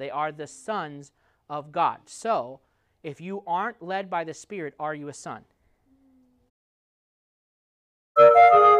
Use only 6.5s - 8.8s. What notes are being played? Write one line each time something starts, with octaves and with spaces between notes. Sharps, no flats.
A#4 D5 E6
F5
G#4 D#6